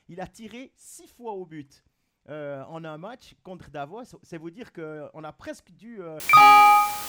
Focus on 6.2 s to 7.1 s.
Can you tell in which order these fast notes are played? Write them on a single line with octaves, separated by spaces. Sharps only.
D7 D#6 G#5